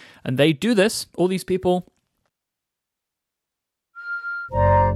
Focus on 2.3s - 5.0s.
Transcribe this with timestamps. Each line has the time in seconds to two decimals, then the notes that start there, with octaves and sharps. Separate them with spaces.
3.95 F6
4.52 F#1 C5 D5 A#5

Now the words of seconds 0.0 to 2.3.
And they do this, all these people